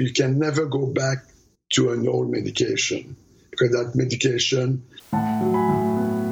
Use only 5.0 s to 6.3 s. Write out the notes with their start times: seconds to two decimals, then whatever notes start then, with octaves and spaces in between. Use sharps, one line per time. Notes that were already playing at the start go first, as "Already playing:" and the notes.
5.13 A2 F#5 A5
5.41 F#3
5.54 G#5 B5
5.68 A2
5.97 B3